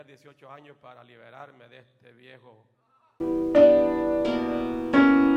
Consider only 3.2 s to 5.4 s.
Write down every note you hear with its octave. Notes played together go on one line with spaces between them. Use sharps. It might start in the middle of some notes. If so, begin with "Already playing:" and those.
Already playing: E3 G3 B3
E3 G3 B3 D4
B2 A#3 E4 A#4
B2 A#3 C#4 E4 A#4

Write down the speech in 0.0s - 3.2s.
18 años para liberarme de este viejo